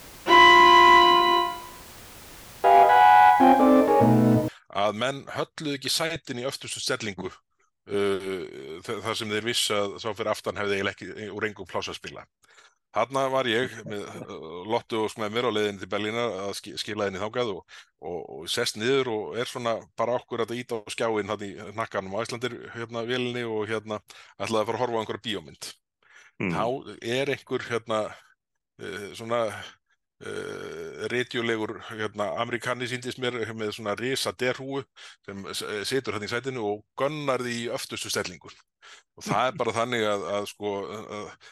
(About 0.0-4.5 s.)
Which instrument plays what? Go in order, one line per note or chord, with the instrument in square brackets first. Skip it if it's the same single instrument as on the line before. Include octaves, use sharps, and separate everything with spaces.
[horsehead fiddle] F4 B5
[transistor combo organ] G4 B4 D#5 F5 G#5
F#5 G#5 B5
C4 C#4 F4 G5 G#5
C4 D#4 A4 D5
G#4 A#4 C#5
B2 A3 D#4